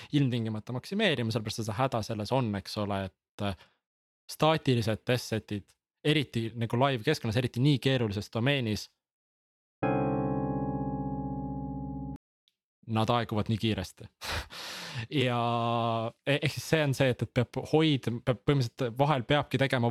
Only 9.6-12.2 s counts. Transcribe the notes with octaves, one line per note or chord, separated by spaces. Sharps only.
C2 D3 C4 C#4 G#5